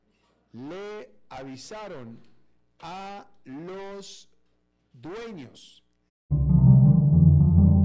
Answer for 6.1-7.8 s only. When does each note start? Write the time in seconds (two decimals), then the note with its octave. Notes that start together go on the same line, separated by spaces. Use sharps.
6.31 C2 D3
6.49 F3
6.58 C3
6.67 G3
6.85 D3 E3
7.13 F2 E3
7.40 F2 F3
7.58 G3
7.67 D3